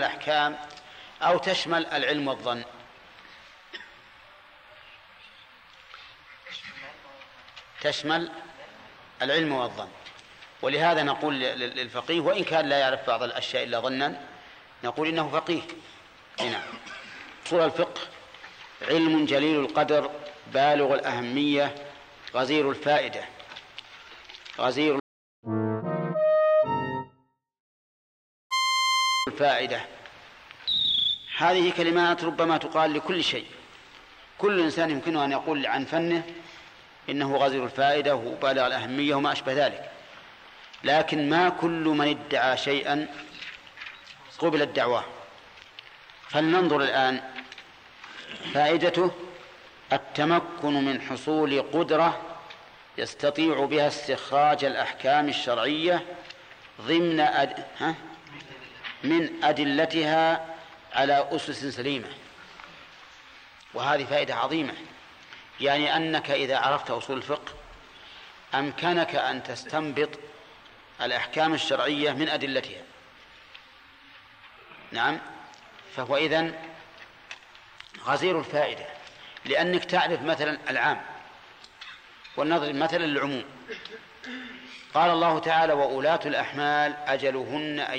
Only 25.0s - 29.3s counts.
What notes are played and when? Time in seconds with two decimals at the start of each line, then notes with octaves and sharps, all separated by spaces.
25.45 A2 A3 A#3
25.81 D#3 F3 F#3 A#3 C4 D#4
26.14 D#5
26.63 G1 C3 A4 A#5
28.52 C6